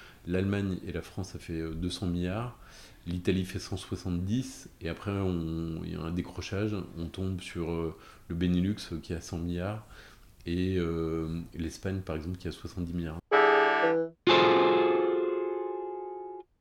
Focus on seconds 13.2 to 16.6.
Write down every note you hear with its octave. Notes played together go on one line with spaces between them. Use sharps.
D3 G3 E4 G#4
E3
F4 F#4 G#4 A4 C5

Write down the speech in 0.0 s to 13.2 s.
L'Allemagne et la France, ça fait 200 milliards. L'Italie fait 170. Et après, il y a un décrochage. On tombe sur le Benelux qui a 100 milliards. Et l'Espagne, par exemple, qui a 70 milliards.